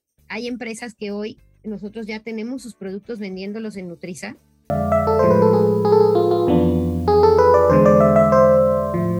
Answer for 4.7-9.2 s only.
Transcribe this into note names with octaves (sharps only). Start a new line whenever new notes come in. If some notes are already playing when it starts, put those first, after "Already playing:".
Already playing: F2 D3 G#3 D5 E5 F5
E5
A4
A2 F3 G#3 C5
B4
A4
G#4
G#4
A4
G#4
F4
F4
F2 E3 B3 D4
G#4
A4
B4
D5
E2 D3 G#3 C5
D5
E5
E5
C5
A2 F3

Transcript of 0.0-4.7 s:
Hay empresas que hoy nosotros ya tenemos sus productos vendiéndolos en Nutriza.